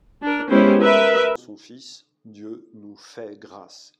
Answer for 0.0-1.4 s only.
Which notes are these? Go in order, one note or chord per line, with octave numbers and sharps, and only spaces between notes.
D4 A#4
G#3 B3 C#4 E4 G4 C5
A#4 B4 E5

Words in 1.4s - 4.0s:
son Fils, Dieu nous fait grâce.